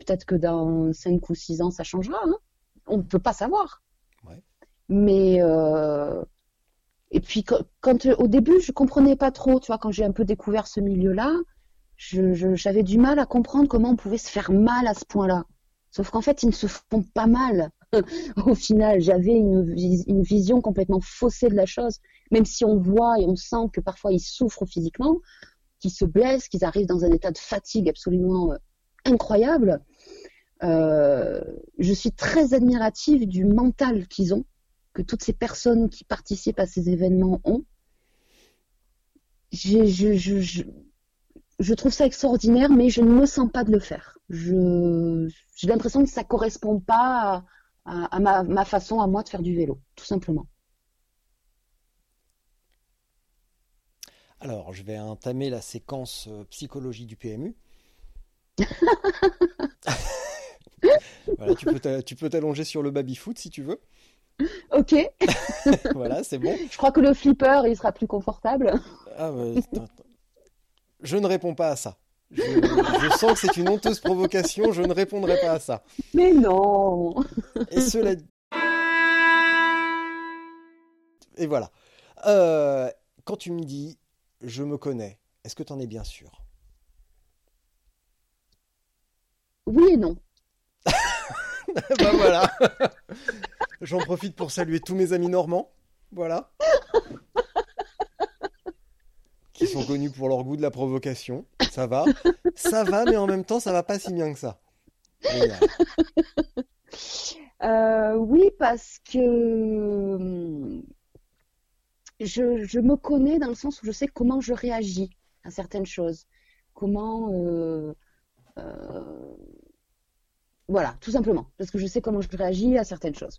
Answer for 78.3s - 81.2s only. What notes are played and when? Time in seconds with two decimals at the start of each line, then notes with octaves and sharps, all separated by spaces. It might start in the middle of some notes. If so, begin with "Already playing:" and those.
78.52 E4 B5